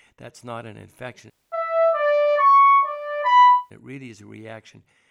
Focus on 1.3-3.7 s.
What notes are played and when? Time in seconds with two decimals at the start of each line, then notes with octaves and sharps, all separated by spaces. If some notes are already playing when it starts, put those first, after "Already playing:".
1.54 E5
1.94 D5
2.38 C#6
2.85 D5
3.23 B5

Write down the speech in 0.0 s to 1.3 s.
That's not an infection.